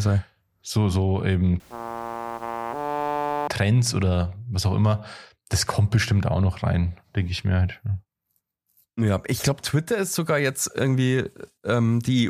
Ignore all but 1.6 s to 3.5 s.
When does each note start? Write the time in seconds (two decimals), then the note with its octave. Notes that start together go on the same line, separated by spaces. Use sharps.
1.72 A#2
2.40 A#2
2.74 D3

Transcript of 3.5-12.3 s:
Trends oder was auch immer. Das kommt bestimmt auch noch rein, denke ich mir halt. Ja. Ja, ich glaube, Twitter ist sogar jetzt irgendwie ähm, die